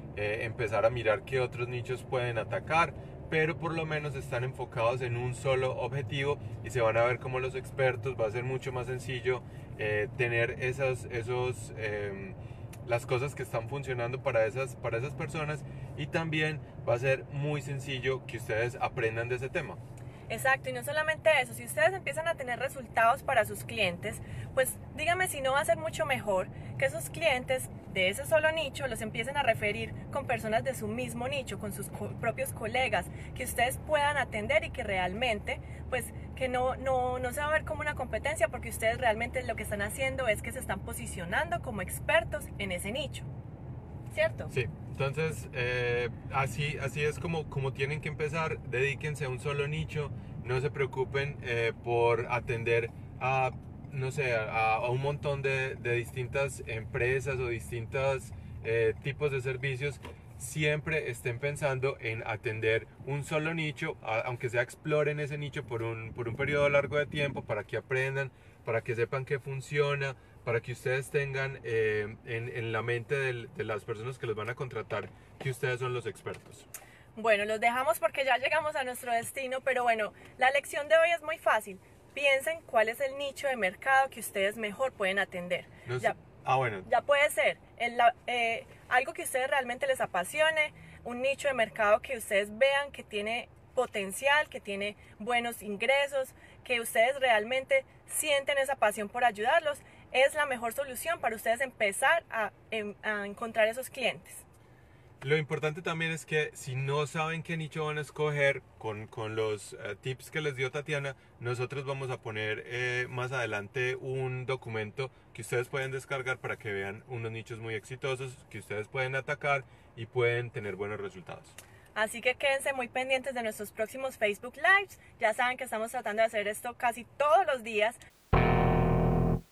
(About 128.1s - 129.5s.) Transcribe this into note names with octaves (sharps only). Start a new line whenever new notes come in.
E1 A#2